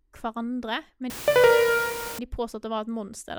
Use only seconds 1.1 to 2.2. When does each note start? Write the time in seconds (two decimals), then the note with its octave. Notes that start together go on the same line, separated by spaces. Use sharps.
1.28 D5
1.36 B4
1.44 A#4